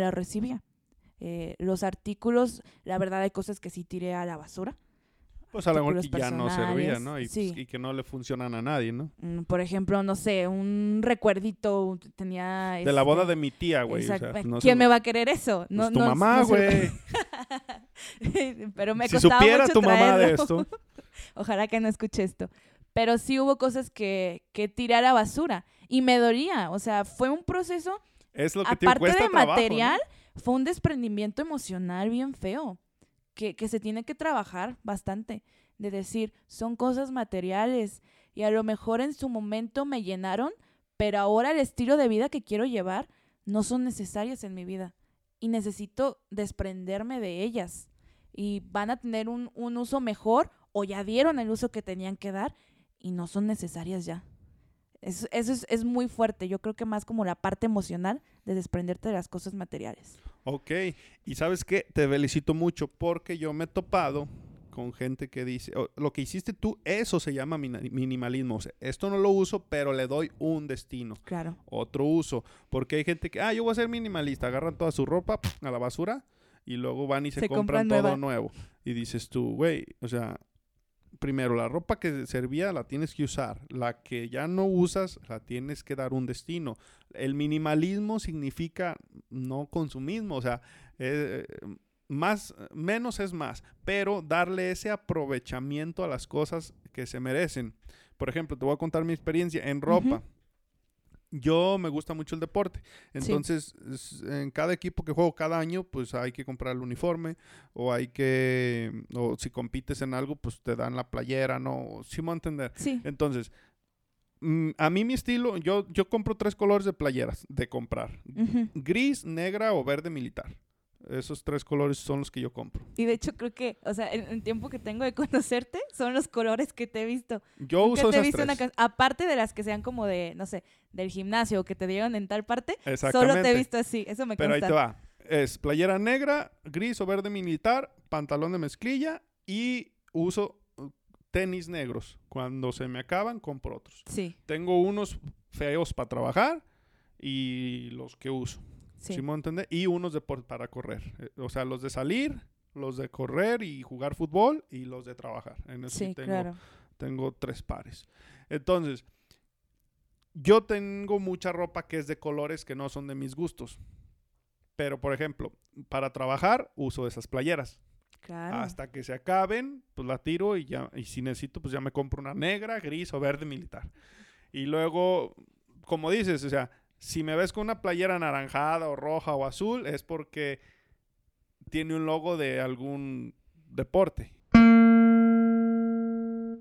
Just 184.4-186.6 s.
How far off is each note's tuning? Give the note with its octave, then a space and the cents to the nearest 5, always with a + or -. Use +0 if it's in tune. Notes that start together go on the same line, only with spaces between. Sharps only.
A#3 -35